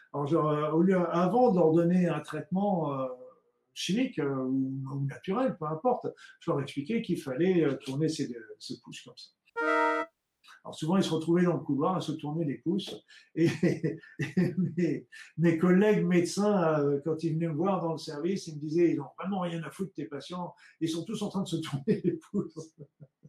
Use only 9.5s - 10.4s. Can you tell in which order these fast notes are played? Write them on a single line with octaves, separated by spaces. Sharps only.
A#4 D#4 E5